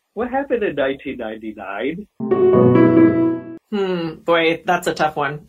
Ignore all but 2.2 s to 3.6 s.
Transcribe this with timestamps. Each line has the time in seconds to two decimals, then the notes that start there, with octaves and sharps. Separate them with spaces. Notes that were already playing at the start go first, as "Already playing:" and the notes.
Already playing: C3 A3
2.31 F#4
2.53 B2 F#3 B3 F#4
2.75 E4
2.97 E4